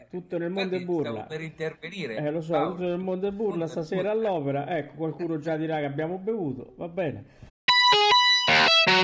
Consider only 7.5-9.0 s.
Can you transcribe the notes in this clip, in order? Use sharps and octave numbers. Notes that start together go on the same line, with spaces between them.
B5
G#4
B5
D#2
E5
F#3